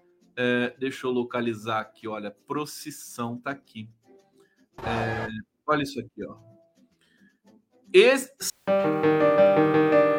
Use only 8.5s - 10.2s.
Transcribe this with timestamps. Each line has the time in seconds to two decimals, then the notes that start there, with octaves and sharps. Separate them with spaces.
8.67 G3
8.84 D#3
9.03 D#3
9.20 D4
9.38 G3
9.56 D#3
9.74 D#3
9.92 D4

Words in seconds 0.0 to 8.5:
É, deixa eu localizar aqui, olha, procissão tá aqui. É, olha isso aqui, ó. Es,